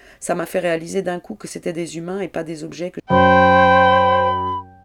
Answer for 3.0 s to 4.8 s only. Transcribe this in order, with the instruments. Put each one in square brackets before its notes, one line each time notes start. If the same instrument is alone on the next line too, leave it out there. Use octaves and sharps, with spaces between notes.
[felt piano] F#2 [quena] C5 [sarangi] G5 [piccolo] B5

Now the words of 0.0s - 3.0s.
ça m'a fait réaliser d'un coup que c'était des humains et pas des objets que